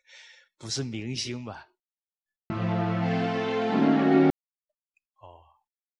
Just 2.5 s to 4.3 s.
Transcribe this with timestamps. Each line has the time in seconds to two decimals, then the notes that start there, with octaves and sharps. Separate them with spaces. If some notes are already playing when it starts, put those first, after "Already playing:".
Already playing: A2 F3 A3
2.94 A3 C4 F4 A4
3.67 D#3 G3 A#3 C#4 F#4